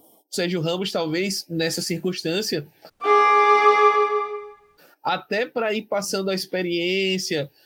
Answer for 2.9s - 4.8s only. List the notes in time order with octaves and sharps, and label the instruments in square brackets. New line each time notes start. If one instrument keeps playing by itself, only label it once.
[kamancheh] G#4 D6